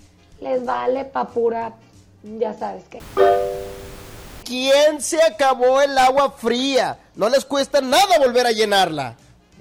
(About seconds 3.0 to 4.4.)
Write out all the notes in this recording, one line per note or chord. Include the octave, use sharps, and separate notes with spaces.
G4 B4 D5 F5